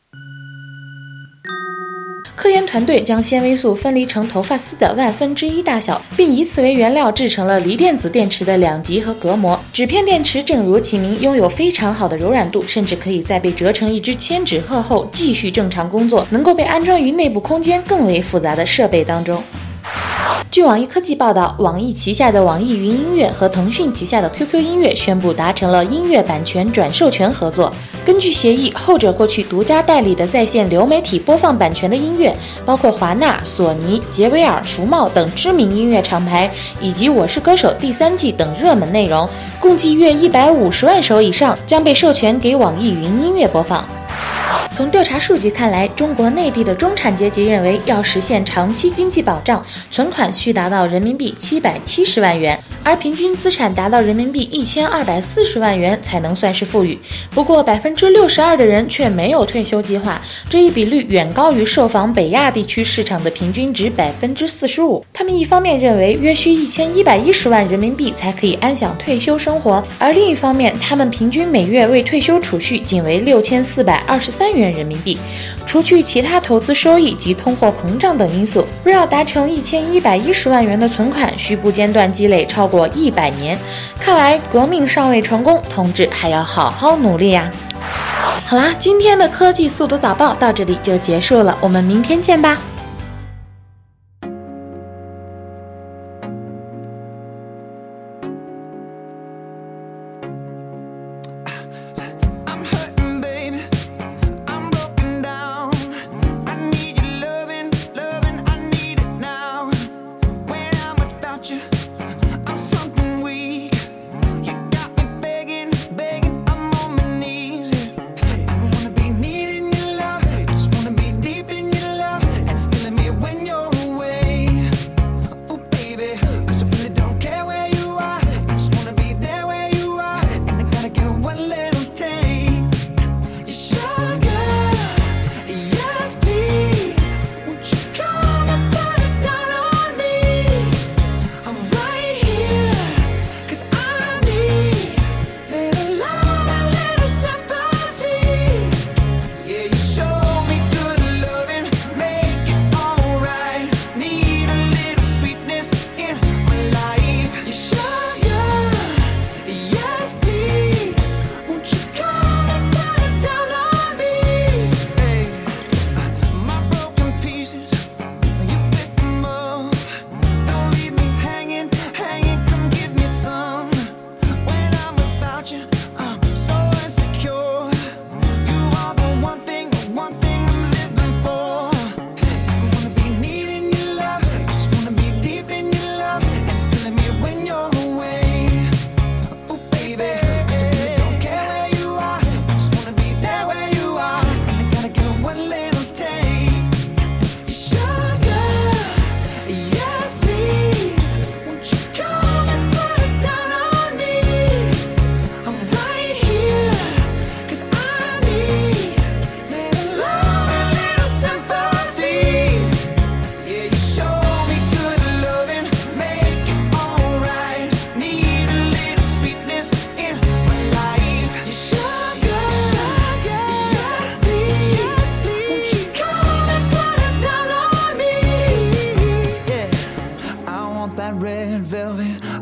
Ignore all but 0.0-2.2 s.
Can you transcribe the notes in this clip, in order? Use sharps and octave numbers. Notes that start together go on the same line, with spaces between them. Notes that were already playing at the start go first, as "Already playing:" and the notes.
C#3 F#6
F3 F#3 F#4 D#6 G6 A#6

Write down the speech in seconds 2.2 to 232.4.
科研团队将纤维素分离成头发丝的万分之一大小，并以此为原料制成了锂电子电池的两极和隔膜。纸片电池正如其名，拥有非常好的柔软度，甚至可以在被折成一支千纸鹤后继续正常工作，能够被安装于内部空间更为复杂的设备当中。据网易科技报道，网易旗下的网易云音乐和腾讯旗下的 QQ 音乐宣布达成了音乐版权转授权合作。根据协议，后者过去独家代理的在线流媒体播放版权的音乐，包括华纳、索尼、杰威尔、福茂等知名音乐厂牌，以及《我是歌手》第三季等热门内容，共计约一百五十万首以上，将被授权给网易云音乐播放。从调查数据看来，中国内地的中产阶级认为，要实现长期经济保障，存款需达到人民币七百七十万元，而平均资产达到人民币一千二百四十万元才能算是富裕。不过，百分之六十二的人却没有退休计划，这一比率远高于受访北亚地区市场的平均值百分之四十五。他们一方面认为约需一千一百一十万人民币才可以安享退休生活，而另一方面，他们平均每月为退休储蓄仅为六千四百二十三元。元人民币，除去其他投资收益及通货膨胀等因素，若要达成一千一百一十万元的存款，需不间断积累超过一百年。看来革命尚未成功，同志还要好好努力呀！好啦，今天的科技速读早报到这里就结束了，我们明天见吧。you.